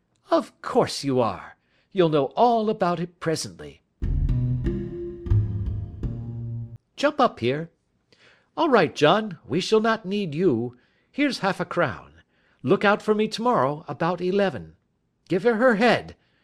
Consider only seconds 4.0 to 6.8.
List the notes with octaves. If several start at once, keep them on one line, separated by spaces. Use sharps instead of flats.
E1 C#2
B2
G3 F4
F2 G#2
D#2
A#2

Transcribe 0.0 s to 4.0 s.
"Of course you are. You'll know all about it presently.